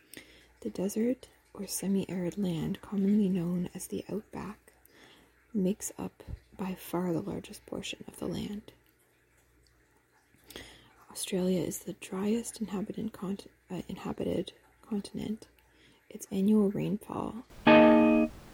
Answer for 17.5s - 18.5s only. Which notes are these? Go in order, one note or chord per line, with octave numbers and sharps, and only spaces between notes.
A#3 D#4 G#4 D#5 A5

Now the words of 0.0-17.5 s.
The desert or semi arid land, commonly known as the outback, makes up by far the largest portion of the land. Australia is the driest inhabited, uh, inhabited continent. Its annual rainfall